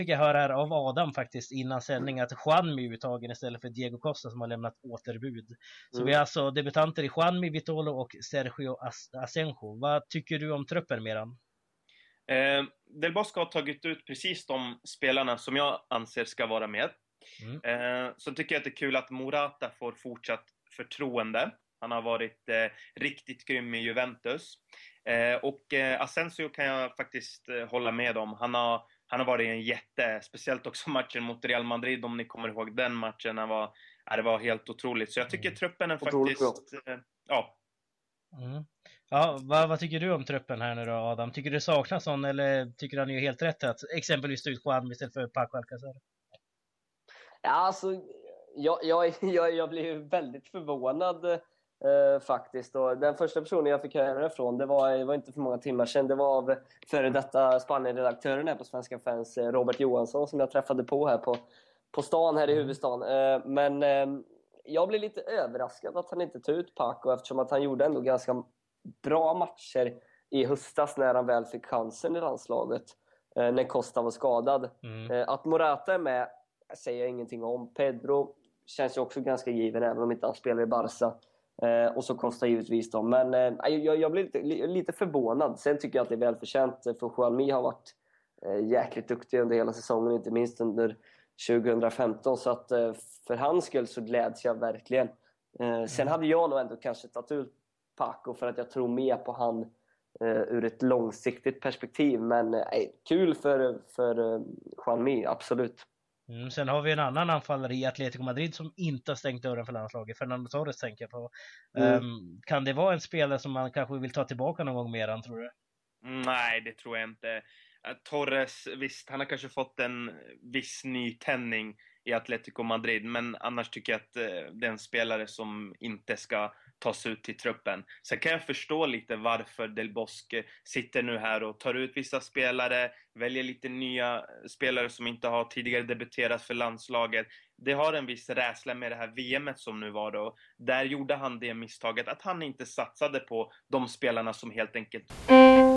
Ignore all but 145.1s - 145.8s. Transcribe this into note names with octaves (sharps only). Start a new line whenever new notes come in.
C4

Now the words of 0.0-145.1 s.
fick jag höra här av Adam faktiskt innan sändning att Juanmi är uttagen istället för Diego Costa som har lämnat återbud. Så mm. vi har alltså debutanter i Juanmi, Vitolo och Sergio As Asenjo. Vad tycker du om truppen Meran? Eh, Del Bosque har tagit ut precis de spelarna som jag anser ska vara med. Mm. Eh, så tycker jag att det är kul att Morata får fortsatt förtroende. Han har varit eh, riktigt grym i Juventus. Eh, och eh, Asensio kan jag faktiskt eh, hålla med om. Han har, han har varit en jätte, speciellt också matchen mot Real Madrid, om ni kommer ihåg den matchen. Han var, ja, det var helt otroligt. Så jag tycker mm. truppen är faktiskt... Eh, ja. Mm. Ja, vad, vad, tycker du om truppen här nu då Adam? Tycker du det saknas någon eller tycker du han gör helt rätt att exempelvis ta ut Juan istället för Paco Alcacer? Ja, alltså jag, jag, jag, jag blev väldigt förvånad eh, faktiskt. Och den första personen jag fick höra ifrån, det var, det var inte för många timmar sedan, det var av före detta Spanien-redaktören här på Svenska fans, eh, Robert Johansson, som jag träffade på här på, på stan här i mm. huvudstaden. Eh, men eh, jag blev lite överraskad att han inte tog ut Paco eftersom att han gjorde ändå ganska bra matcher i höstas när han väl fick chansen i landslaget. Eh, när Costa var skadad. Mm. Eh, att Morata är med säger jag ingenting om. Pedro känns ju också ganska given även om inte han spelar i Barca. Eh, och så kostar givetvis de. Men eh, jag, jag blir lite, lite förvånad. Sen tycker jag att det är välförtjänt eh, för Juanmi har varit eh, jäkligt duktig under hela säsongen, inte minst under 2015. Så att eh, för hans skull så gläds jag verkligen. Eh, sen hade jag nog ändå kanske tagit ut Paco för att jag tror mer på han eh, ur ett långsiktigt perspektiv. Men eh, kul för, för eh, Juanmi, absolut. Mm, sen har vi en annan anfallare i Atletico Madrid som inte har stängt dörren för landslaget. Fernando Torres tänker jag på. Mm. Um, kan det vara en spelare som man kanske vill ta tillbaka någon gång mer, tror du? Nej, det tror jag inte. Torres, visst, han har kanske fått en viss nytändning i Atletico Madrid, men annars tycker jag att eh, det är en spelare som inte ska tas ut till truppen. Sen kan jag förstå lite varför Del Bosque sitter nu här och tar ut vissa spelare, väljer lite nya spelare som inte har tidigare debuterat för landslaget. Det har en viss rädsla med det här VMet som nu var då. Där gjorde han det misstaget att han inte satsade på de spelarna som helt enkelt